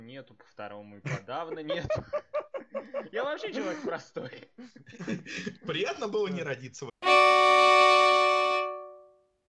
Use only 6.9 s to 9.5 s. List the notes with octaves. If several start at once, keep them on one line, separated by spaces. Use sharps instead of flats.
F#4 D5